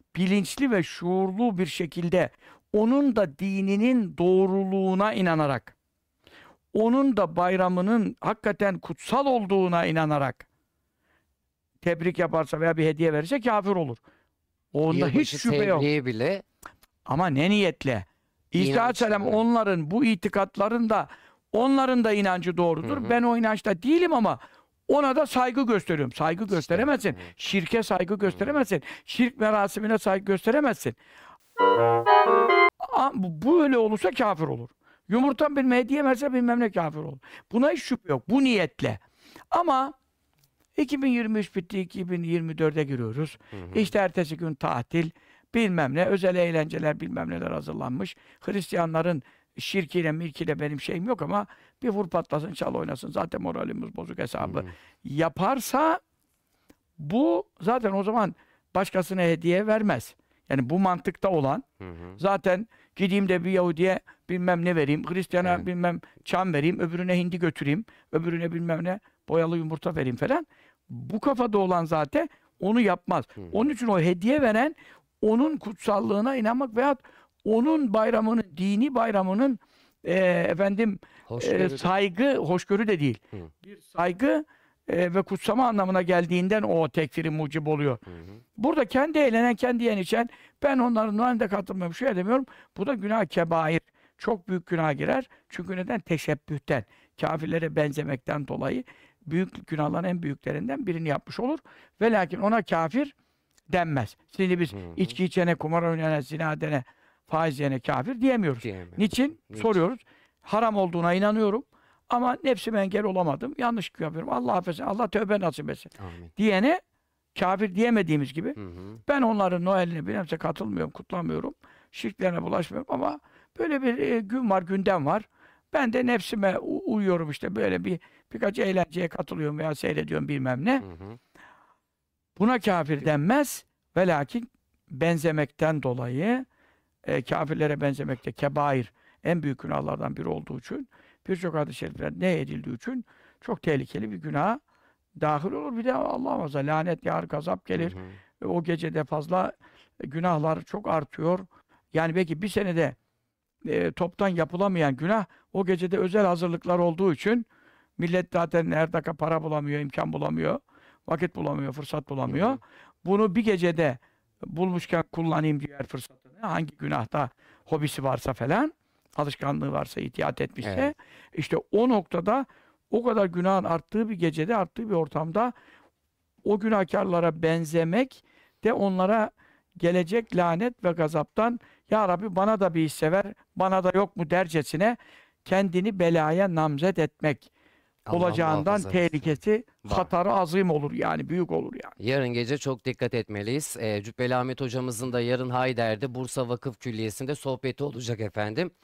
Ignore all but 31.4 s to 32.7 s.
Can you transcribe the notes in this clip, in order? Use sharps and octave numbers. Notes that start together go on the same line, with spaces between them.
G2 A#4 B5
A#2
G4 G#4 D#5 F#5 G#5 B5
G#3 A#3 F#4 G4
F4 G4 G#4 C6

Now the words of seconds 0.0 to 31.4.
bilinçli ve şuurlu bir şekilde onun da dininin doğruluğuna inanarak onun da bayramının hakikaten kutsal olduğuna inanarak tebrik yaparsa veya bir hediye verirse kafir olur. Onda hiç şüphe yok. bile Ama ne niyetle? İsa Aleyhisselam onların bu itikatlarında onların da inancı doğrudur. Ben o inançta değilim ama ona da saygı gösteriyorum. Saygı gösteremezsin. Şirke saygı gösteremezsin. Şirk merasimine saygı gösteremezsin.